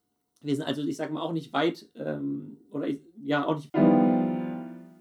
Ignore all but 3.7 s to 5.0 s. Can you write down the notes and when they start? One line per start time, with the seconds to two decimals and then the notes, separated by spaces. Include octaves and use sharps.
3.74 D#3 F3 G3 B3 E4 F4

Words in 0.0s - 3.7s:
wir sind also, ich sage mal, auch nicht weit ähm, oder ich, ja auch nicht